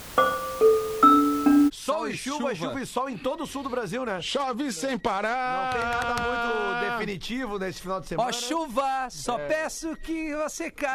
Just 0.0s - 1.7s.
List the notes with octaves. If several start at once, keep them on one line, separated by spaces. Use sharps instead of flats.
C5 D6
A4
D4 E6
D4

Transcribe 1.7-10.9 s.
sol, sol, e chuva, chuva. chuva e sol em todo o sul do Brasil, né? Chove sem Não parar. tem nada muito definitivo nesse final de Ó, semana. chuva, só peço que você caia.